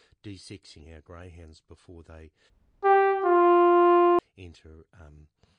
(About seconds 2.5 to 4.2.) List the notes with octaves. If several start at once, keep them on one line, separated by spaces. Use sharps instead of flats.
G4
F4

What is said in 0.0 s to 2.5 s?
desexing our greyhounds before they